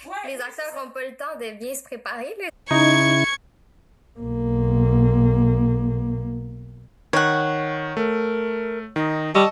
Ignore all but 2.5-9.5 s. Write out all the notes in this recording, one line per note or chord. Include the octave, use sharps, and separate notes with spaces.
C#3 D#4 E4 C#6 G#6
B1 A#3
D#3 C#5 F#5
A3 A#4
D#3 D#4
G3 D#5 A5 C#6 E6